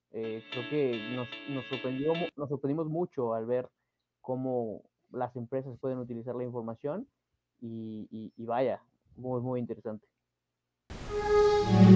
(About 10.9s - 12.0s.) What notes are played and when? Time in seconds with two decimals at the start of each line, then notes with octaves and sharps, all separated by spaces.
11.03 G#4
11.59 A2 F#3 G3 F#4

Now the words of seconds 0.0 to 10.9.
eh, creo que nos, nos, sorprendió, nos sorprendimos mucho al ver cómo las empresas pueden utilizar la información y, vaya, muy, muy interesante.